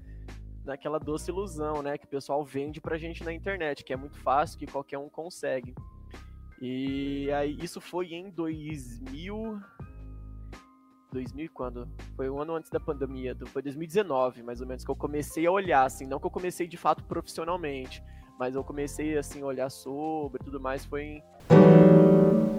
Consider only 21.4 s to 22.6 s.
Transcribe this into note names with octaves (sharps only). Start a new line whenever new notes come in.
E3 F#3 G3 A3 D#4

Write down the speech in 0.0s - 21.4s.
naquela doce ilusão, né? Que o pessoal vende pra gente na internet, que é muito fácil, que qualquer um consegue. E aí isso foi em 2000 2000 quando? Foi um ano antes da pandemia, foi 2019, mais ou menos, que eu comecei a olhar, assim, não que eu comecei de fato profissionalmente, mas eu comecei, assim, a olhar sobre tudo mais, foi em,